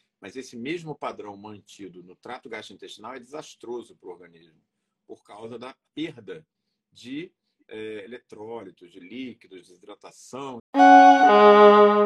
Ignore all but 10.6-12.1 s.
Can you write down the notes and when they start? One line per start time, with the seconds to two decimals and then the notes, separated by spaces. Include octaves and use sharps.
10.75 C#4 F#5
11.26 G#3